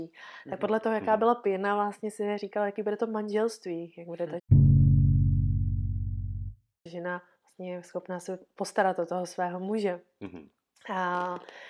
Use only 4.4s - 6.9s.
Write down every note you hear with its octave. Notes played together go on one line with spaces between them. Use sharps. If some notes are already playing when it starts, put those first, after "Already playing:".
F#1 A2 C#3